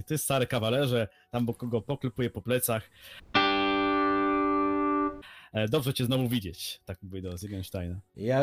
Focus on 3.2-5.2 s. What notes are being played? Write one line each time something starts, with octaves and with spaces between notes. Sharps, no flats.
D4 G4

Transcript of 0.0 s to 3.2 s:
ty stary kawalerze, tam bo go poklepuję po plecach.